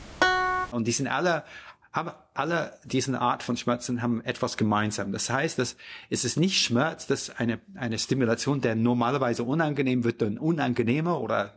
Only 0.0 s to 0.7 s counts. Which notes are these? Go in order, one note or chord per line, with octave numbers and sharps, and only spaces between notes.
F#4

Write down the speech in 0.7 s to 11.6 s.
Und die sind alle aber alle diese Art von Schmerzen haben etwas gemeinsam. Das heißt, dass es ist nicht Schmerz, dass eine, eine Stimulation, der normalerweise unangenehm wird, dann unangenehmer oder